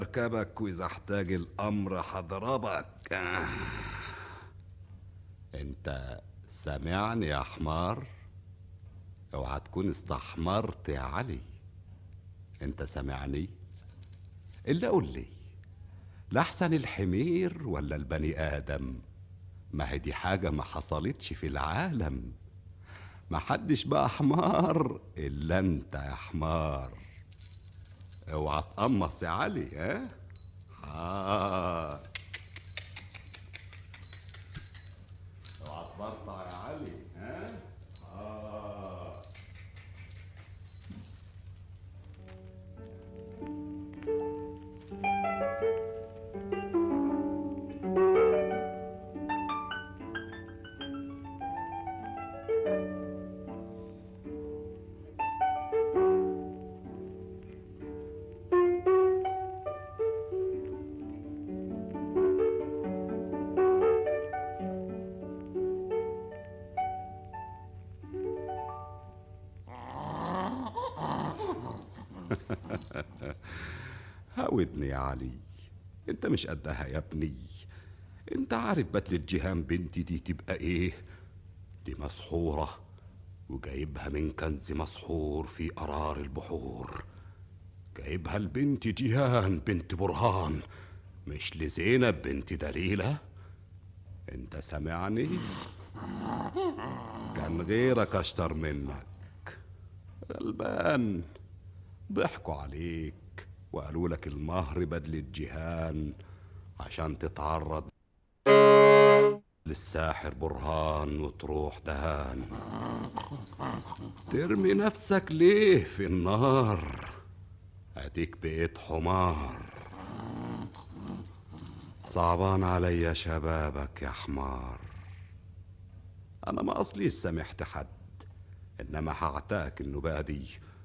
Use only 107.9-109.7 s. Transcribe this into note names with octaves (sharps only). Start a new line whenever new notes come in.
C#3 G#3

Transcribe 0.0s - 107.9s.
اركبك وإذا احتاج الأمر هضربك. آه. أنت سامعني يا حمار؟ أوعى تكون استحمرت يا علي. أنت سامعني إلا قول لي لحسن الحمير ولا البني آدم؟ ما هي دي حاجة ما حصلتش في العالم. ما حدش بقى حمار إلا أنت يا حمار اوعى تقمص يا علي ها آه. اوعى تبرطع يا علي ها آه. هاودني يا علي انت مش قدها يا ابني. انت عارف بتلة جيهان بنتي دي تبقى إيه؟ دي مسحورة وجايبها من كنز مسحور في قرار البحور. جايبها لبنت جيهان بنت برهان. مش لزينب بنت دليلة؟ انت سامعني كان غيرك أشطر منك. غلبان ضحكوا عليك. وقالوا لك المهر بدل الجهان عشان تتعرض